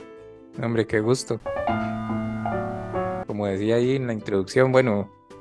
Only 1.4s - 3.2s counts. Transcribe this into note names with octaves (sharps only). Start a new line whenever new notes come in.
C#5
D5
A2 F5
A2
F5
F#3 D5
F#3 C#5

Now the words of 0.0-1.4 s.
Hombre, qué gusto.